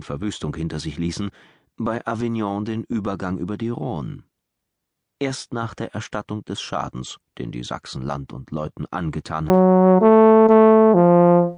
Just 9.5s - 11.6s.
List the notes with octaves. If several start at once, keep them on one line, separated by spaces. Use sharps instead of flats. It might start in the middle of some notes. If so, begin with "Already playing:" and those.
Already playing: F#3
A3
A3
F3